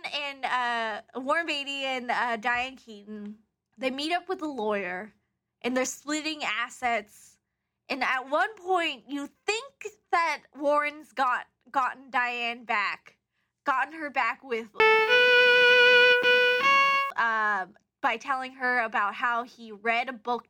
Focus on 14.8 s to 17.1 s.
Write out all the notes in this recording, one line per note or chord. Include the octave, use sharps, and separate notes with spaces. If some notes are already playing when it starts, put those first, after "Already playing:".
Already playing: A4
B4
B4
C#5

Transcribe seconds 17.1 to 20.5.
um, by telling her about how he read a book